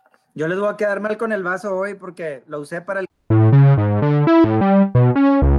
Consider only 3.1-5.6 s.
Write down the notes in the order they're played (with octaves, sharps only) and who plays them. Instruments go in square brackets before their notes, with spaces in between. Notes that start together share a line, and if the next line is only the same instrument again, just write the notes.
[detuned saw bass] A2
C#3
G#2
D3
E4
A2
G3
B2
C#4
C#2